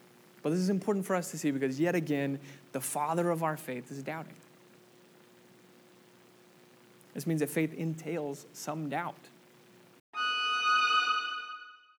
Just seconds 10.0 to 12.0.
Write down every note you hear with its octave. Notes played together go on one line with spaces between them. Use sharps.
D#6 F#6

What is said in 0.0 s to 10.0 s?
But this is important for us to see because, yet again, the father of our faith is doubting. This means that faith entails some doubt.